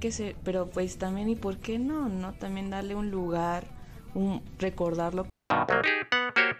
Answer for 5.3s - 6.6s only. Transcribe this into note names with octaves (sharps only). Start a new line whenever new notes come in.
G2 B2 D#3
C2 F#3 A#3
D#4 G4 G#4
B3 F#5
A#3 F#4 G4 C5 C#5